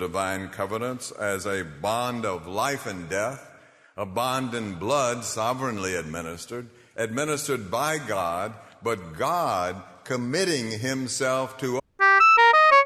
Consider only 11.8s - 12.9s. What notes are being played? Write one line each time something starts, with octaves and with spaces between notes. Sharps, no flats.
G4
E6
A#4
D#5
C#5